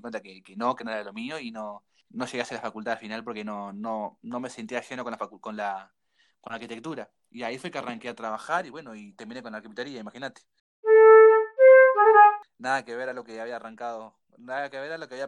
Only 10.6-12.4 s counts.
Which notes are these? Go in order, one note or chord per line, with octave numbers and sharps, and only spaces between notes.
A4
C5
G#4
A4
G#4